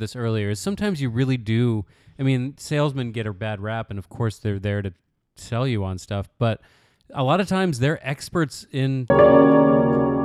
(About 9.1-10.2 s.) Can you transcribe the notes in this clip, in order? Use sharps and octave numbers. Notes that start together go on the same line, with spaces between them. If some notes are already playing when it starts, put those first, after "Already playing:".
Already playing: D#2 C#3 F#3 A#3 C#5
D5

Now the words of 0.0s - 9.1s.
this earlier. Is sometimes you really do I mean, salesmen get a bad rap and of course they're there to sell you on stuff, but a lot of times they're experts in